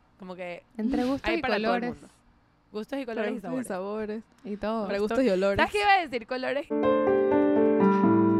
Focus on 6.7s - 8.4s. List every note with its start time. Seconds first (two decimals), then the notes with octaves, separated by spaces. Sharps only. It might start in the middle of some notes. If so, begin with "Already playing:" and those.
Already playing: A3 D4
6.83 C5
7.07 G4
7.31 D4
7.56 A3
7.80 G3
8.03 A2